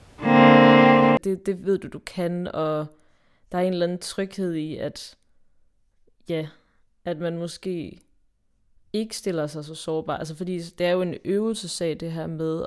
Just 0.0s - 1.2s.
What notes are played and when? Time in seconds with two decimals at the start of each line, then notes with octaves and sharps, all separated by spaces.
0.23 D3 A#3 C4